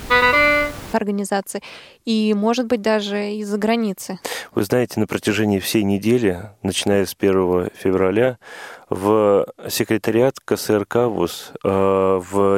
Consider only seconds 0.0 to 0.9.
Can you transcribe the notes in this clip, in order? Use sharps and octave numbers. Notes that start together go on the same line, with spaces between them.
B3
B3
D4